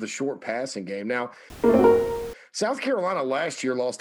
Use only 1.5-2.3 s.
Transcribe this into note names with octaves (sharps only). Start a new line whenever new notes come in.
A#3
A3
C4
F#4
A#4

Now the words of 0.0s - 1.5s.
the short passing game. Now,